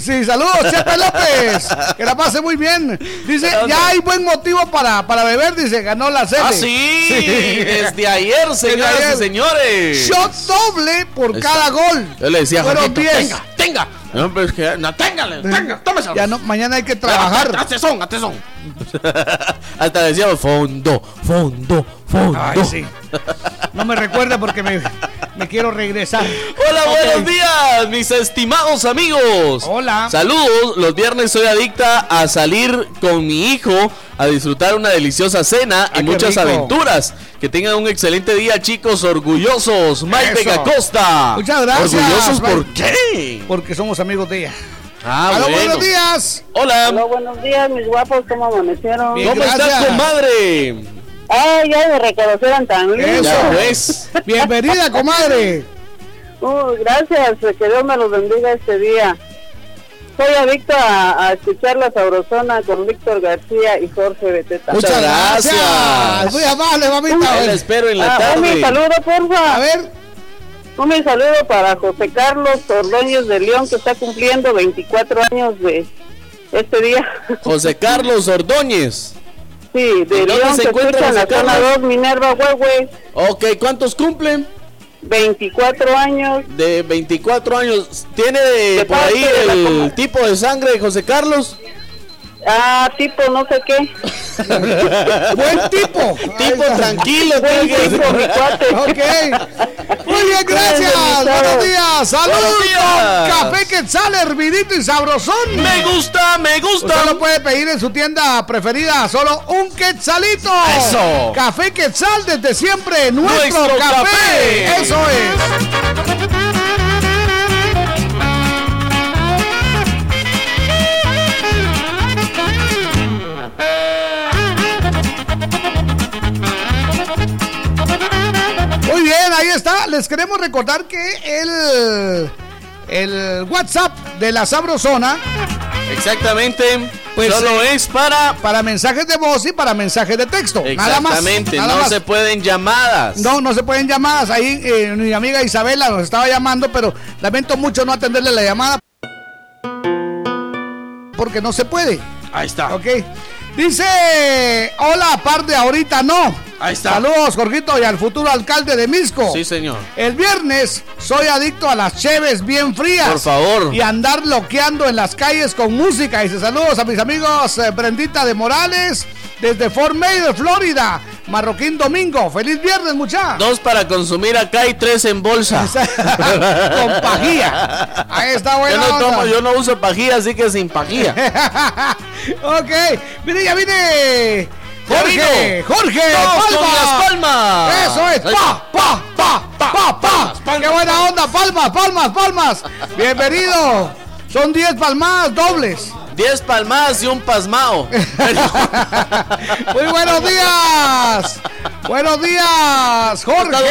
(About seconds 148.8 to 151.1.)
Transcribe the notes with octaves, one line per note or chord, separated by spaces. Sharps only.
F#5
B3
F3
B3
D5